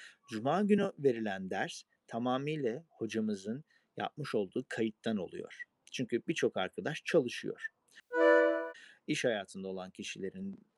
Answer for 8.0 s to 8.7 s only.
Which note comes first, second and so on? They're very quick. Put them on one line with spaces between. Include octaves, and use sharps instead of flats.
B4 E4 D5